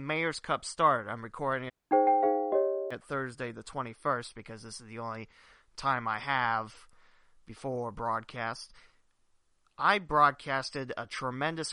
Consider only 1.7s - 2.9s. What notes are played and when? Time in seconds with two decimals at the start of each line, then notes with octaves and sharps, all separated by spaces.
1.91 D#4 G#4 C5 G5
2.07 G5
2.23 D#4 G#4 C5 F5
2.52 G4 C#5 D#5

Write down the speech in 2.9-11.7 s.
it Thursday the 21st because this is the only time I have before broadcast. I broadcasted a tremendous